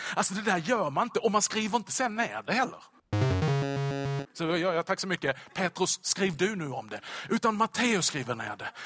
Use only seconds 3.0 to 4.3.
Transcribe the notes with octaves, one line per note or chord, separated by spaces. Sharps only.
G#2
C3
F#2
D#3
C#3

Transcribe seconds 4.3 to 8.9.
Så jag, jag, tack så mycket. Petrus, skriv du nu om det. Utan Matteus skriver ner det.